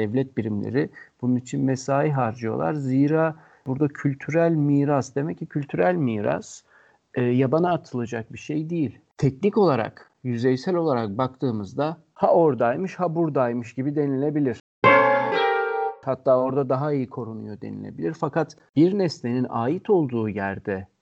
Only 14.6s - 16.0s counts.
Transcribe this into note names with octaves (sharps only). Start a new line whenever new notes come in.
B2 A3 C#4 C5 C#5
G4 A4 A#4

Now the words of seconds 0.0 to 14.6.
Devlet birimleri bunun için mesai harcıyorlar. Zira burada kültürel miras demek ki kültürel miras e, yabana atılacak bir şey değil. Teknik olarak, yüzeysel olarak baktığımızda ha oradaymış ha buradaymış gibi denilebilir.